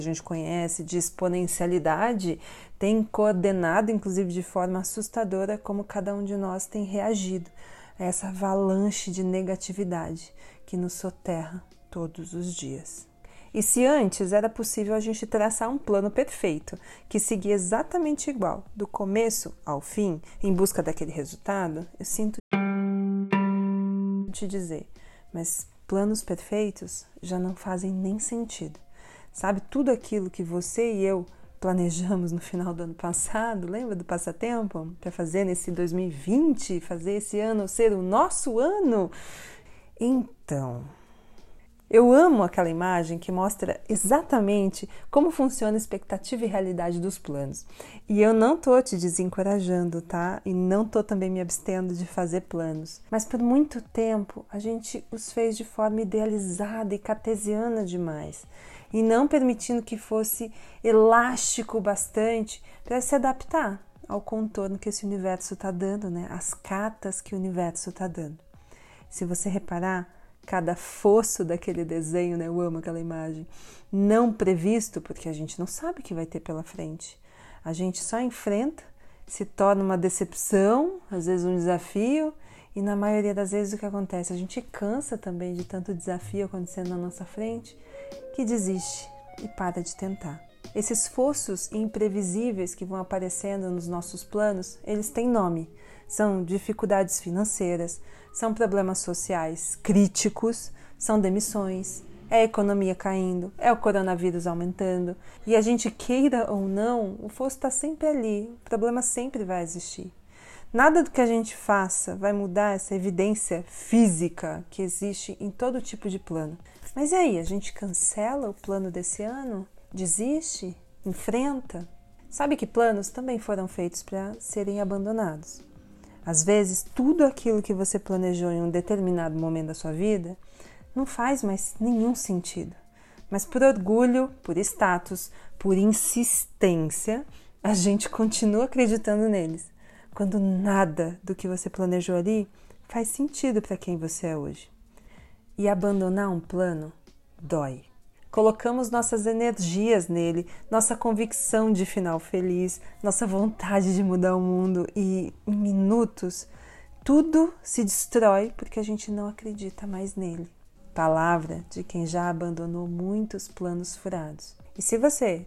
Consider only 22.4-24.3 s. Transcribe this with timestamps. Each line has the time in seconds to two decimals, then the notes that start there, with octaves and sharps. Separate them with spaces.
22.53 G3
23.33 G3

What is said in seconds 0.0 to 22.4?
a gente conhece de exponencialidade tem coordenado, inclusive de forma assustadora, como cada um de nós tem reagido a essa avalanche de negatividade que nos soterra todos os dias. E se antes era possível a gente traçar um plano perfeito, que seguia exatamente igual, do começo ao fim, em busca daquele resultado, eu sinto